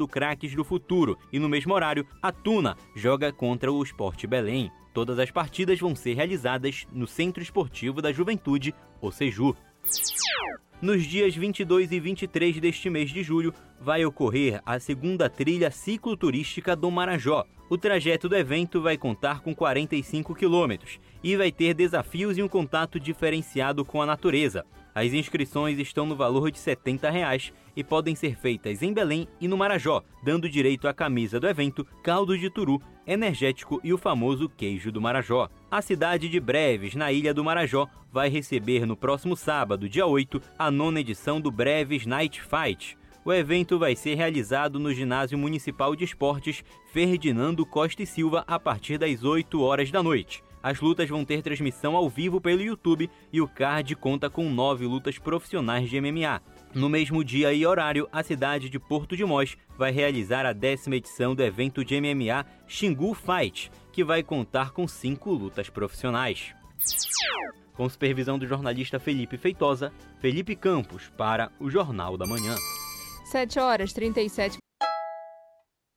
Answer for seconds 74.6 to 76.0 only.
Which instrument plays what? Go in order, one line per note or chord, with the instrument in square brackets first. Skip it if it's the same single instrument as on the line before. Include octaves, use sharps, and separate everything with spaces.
[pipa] E5 G#5